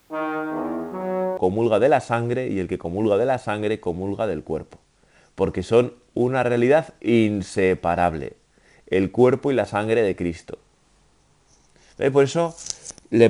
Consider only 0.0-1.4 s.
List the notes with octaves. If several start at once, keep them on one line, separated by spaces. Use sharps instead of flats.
D#3
E2
F#3